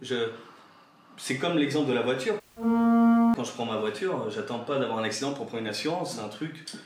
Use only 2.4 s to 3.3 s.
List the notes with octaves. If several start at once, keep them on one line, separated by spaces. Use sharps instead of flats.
A#3